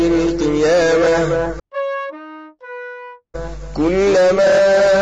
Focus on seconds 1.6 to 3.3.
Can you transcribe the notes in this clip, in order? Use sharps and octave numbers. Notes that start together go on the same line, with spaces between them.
C#5
D#4
B4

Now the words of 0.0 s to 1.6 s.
القيامة.